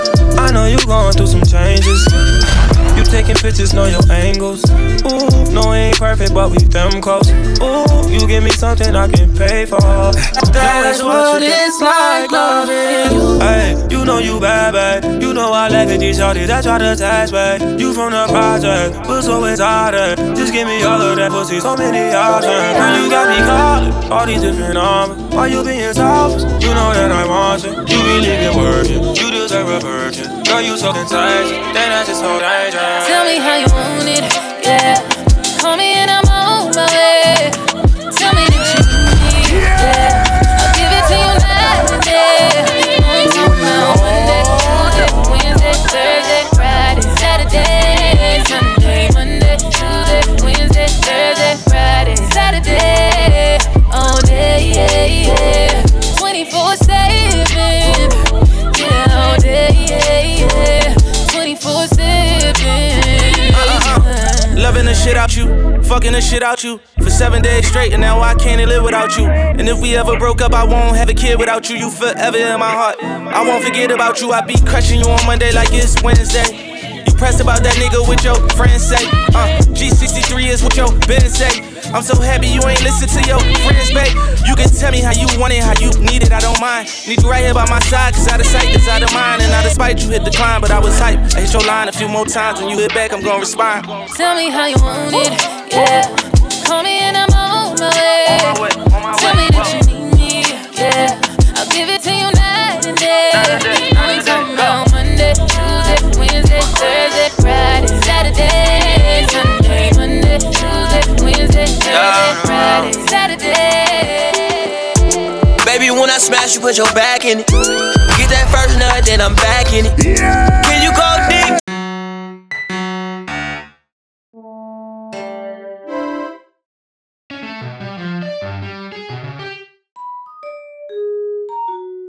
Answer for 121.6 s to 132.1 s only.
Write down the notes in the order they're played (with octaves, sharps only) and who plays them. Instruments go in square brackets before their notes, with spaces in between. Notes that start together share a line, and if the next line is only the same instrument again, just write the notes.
[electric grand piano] F#3
B6
F#3
D2
[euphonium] A3
[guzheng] G3
[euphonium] D4 [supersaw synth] E4 C5 B5
[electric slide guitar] C#4
A3
B2
G3
F3
D5
G2
G3
G#4
B2
C#3
G4
[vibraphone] B5
D#6
D5
G#4
A#5
F#4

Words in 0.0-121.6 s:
I know you going through some changes. You taking pictures, know your angles. Ooh, no, we ain't perfect, but we them close. Ooh, you give me something I can pay for. That's what it's like loving you. Hey, you know you bad, bad. You know I laugh at these shorties that try to attach back. You from the project, but so excited. Just give me all of that pussy, so many options. Girl, you got me calling all these different numbers. Why you being selfish? You know that I want you. You really been working. You deserve a virgin. Girl, you so contagious. Then I just so dangerous. Tell me how you want it, yeah. Fucking the shit out you for seven days straight, and now I can't live without you. And if we ever broke up, I won't have a kid without you. You forever in my heart. I won't forget about you. I be crushing you on Monday like it's Wednesday. You pressed about that nigga with your friends say. Uh, G63 is what your business say. I'm so happy you ain't listen to your friends, babe. You can tell me how you want it, how you need it, I don't mind. Need you right here by my side, cause out of sight is out of mind. And out of you hit the climb, but I was hype. I hit your line a few more times, when you hit back, I'm gonna respond. Tell me how you want it, yeah. Call me and I'm on my way. Tell me that you need me, yeah. I'll give it to you night when I smash, you put your back in it. Get that first nut, then I'm back in it. Can you go deep?